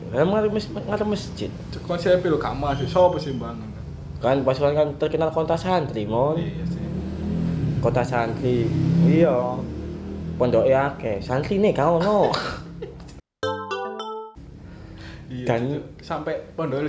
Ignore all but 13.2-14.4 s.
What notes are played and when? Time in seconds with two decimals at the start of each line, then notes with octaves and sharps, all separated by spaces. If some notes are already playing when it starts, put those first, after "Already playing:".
13.43 G2 A4 C5
13.71 G4 B4
13.85 A3
13.99 A4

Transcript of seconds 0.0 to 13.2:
ngarep mes ngarep masjid. Cek konsepnya lho gak masuk. Sopo sih bangun? Kan Pasuruan kan terkenal kota santri, mon. Iya sih. Kota santri. Iya. Pondoknya akeh. Santri nih gak ono.